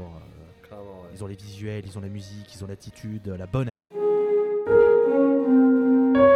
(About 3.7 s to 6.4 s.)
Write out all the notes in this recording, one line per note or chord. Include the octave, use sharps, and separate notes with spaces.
G#4
G#4 A#4
C#4
C4
C4
C#5